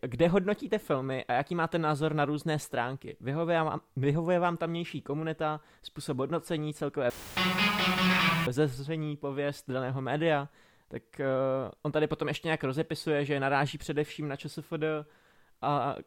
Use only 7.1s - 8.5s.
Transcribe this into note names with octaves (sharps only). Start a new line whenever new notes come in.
F#3
G#3
F#3
F#3
E3